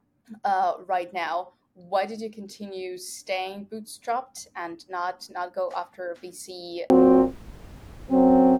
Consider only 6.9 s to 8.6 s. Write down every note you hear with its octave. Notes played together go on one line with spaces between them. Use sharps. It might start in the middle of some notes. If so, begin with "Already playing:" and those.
Already playing: A#2 F#3 C4 F#4
F#2 F#3 C4